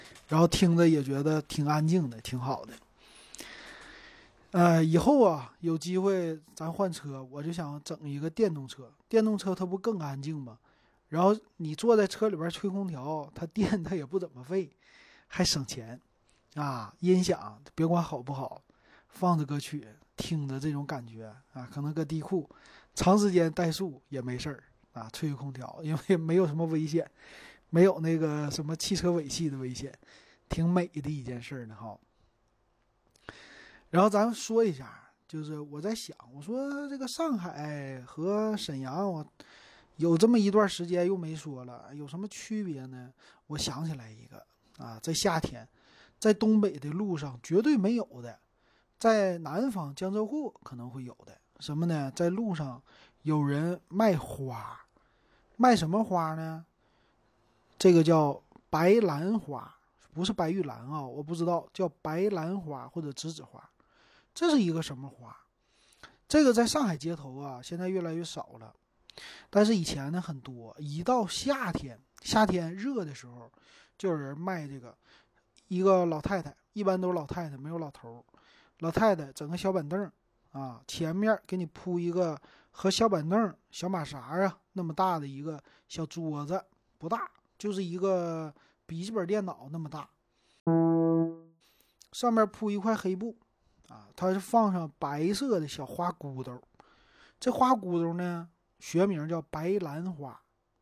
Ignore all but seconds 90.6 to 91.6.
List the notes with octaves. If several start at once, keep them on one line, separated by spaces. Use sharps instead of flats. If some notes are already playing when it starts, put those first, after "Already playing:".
E3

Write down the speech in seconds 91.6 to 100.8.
上面铺一块黑布，啊，它是放上白色的小花骨朵这花骨朵呢，学名叫白兰花。